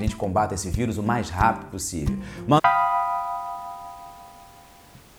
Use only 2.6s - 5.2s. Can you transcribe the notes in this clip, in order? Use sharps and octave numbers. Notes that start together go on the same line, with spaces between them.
F5 G5 B5 D#6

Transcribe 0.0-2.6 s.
gente combata esse vírus o mais rápido possível. Uma